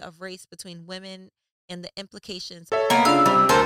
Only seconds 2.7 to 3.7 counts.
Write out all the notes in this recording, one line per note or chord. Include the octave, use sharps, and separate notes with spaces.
A4 C#5 E5
A#3 B3
C#3 D4 F4 F5 E6
C3 G3
D2 A4 A#4 C5